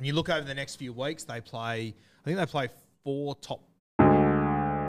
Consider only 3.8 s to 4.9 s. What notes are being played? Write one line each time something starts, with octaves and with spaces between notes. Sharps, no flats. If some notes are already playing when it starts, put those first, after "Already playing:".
D2 D3 G#3